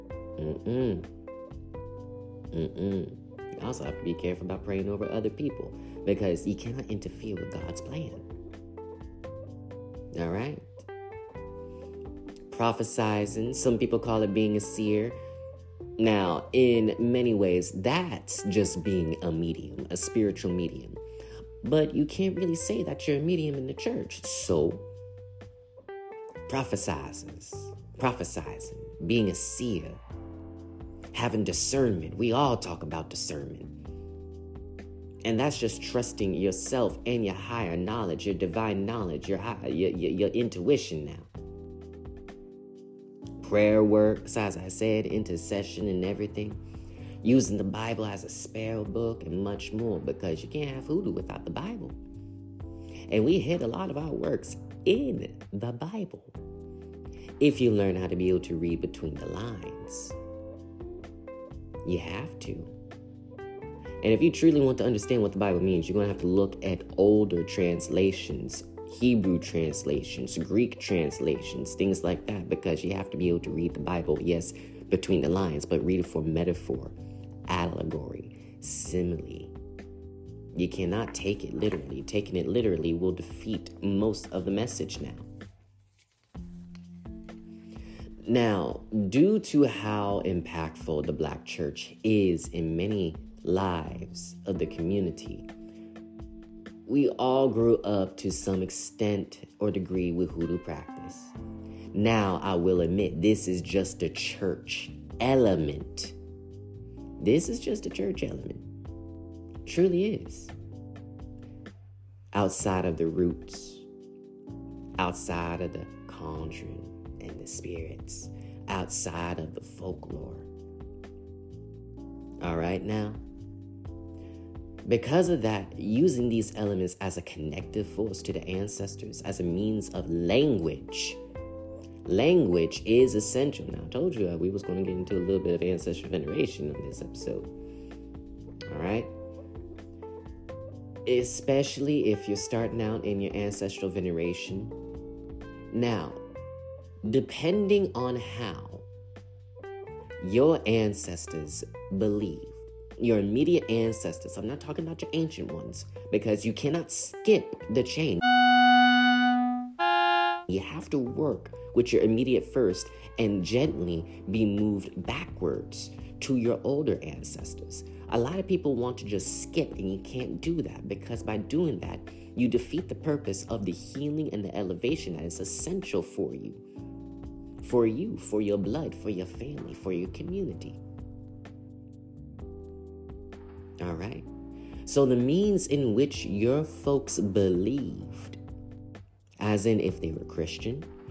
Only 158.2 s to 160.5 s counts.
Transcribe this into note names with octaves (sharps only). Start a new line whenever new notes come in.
B3 F#5
F4 G#5